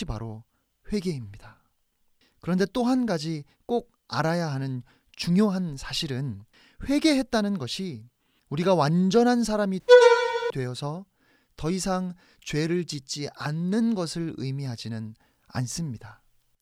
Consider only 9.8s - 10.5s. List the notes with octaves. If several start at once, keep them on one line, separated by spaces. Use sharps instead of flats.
B4
A#4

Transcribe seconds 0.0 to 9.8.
바로 회개입니다. 그런데 또한 가지 꼭 알아야 하는 중요한 사실은 회개했다는 것이 우리가 완전한 사람이